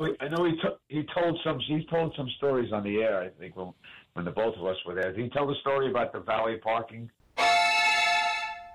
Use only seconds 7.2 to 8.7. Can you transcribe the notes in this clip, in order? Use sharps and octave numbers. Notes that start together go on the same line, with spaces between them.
F5 A5 E6 A6 C#7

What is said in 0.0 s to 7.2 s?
know, he, I know he to, he told some he told some stories on the air. I think when when the both of us were there. Did he tell the story about the valet parking?